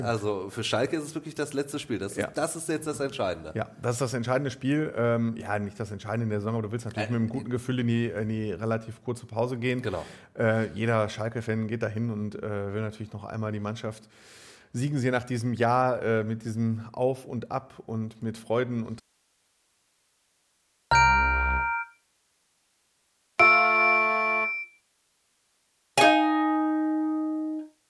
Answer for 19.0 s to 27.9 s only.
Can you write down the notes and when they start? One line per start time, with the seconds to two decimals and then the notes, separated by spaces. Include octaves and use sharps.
20.91 C2 A#5 F6 G6 D7
23.39 A3 F4 E6 D7
25.98 D#4 G#5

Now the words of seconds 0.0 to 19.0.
Also für Schalke ist es wirklich das letzte Spiel. Das, Ja. ist, das ist jetzt das Entscheidende. Ja, das ist das entscheidende Spiel. Ähm, ja, nicht das Entscheidende in der Saison, aber du willst natürlich Äh, mit einem guten Gefühl in die, in die relativ kurze Pause gehen. Genau. Äh, jeder Schalke-Fan geht dahin und äh, will natürlich noch einmal die Mannschaft siegen sie nach diesem Jahr äh, mit diesem Auf und Ab und mit Freuden und